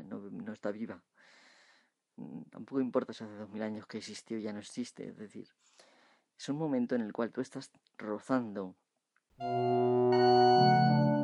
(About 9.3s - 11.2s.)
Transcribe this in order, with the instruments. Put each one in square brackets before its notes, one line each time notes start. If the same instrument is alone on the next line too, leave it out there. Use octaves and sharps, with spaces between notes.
[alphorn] B2 [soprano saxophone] F5
[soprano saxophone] F#5 [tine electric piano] A#5
[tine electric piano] C#3 F3 A3
[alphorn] D4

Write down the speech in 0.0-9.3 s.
no, está viva, tampoco importa si hace dos mil años que existió y ya no existe, es decir, es un momento en el cual tú estás rozando